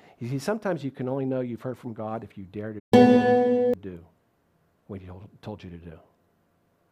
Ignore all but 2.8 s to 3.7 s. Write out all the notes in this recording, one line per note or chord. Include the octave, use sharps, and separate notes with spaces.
B3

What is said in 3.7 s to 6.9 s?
do what He told you to do.